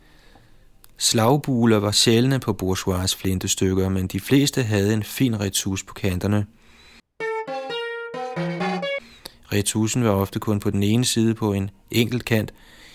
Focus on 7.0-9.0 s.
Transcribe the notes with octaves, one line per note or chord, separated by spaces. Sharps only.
A4
C4
A#4
B3
E3
F3
C#5